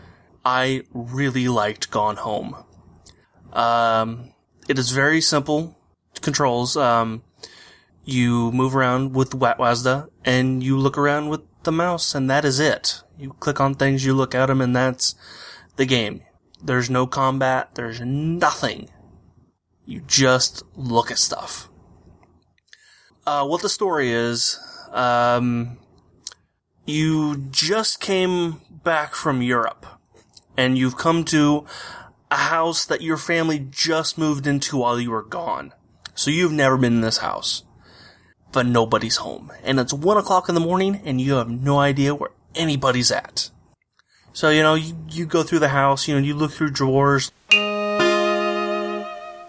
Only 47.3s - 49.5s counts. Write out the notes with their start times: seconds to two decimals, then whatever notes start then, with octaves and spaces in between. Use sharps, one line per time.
47.51 G#3 D#5 D#7 F7
47.99 F4